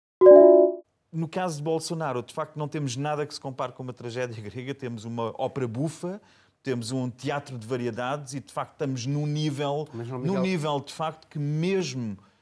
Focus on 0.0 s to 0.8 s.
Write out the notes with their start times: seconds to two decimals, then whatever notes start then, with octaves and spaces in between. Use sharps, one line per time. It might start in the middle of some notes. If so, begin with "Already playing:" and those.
0.21 F#4
0.26 D5
0.31 D4
0.36 E5
0.41 F4